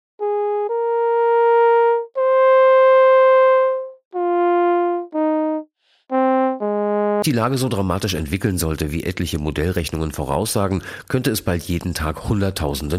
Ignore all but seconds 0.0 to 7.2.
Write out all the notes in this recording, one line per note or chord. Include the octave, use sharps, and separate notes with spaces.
G#4
A#4
C5
F4
D#4
C4
G#3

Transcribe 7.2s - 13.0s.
die Lage so dramatisch entwickeln sollte, wie etliche Modellrechnungen voraussagen, könnte es bald jeden Tag Hunderttausende